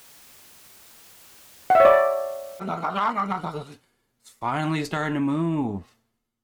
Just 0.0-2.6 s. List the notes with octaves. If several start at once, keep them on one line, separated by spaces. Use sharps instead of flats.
C#5 D5 E5 F#5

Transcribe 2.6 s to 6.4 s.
it's finally starting to move.